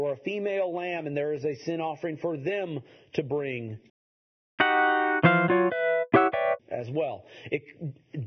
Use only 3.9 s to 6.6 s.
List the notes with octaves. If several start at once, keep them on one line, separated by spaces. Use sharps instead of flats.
D#4 F#4 G4 F#5
E3 F3 C5 F5 F6
F#3 F4 C#5
B4 E5
E4 G4 C#5 F#5 E6
B4 C#5 D5 E5 G5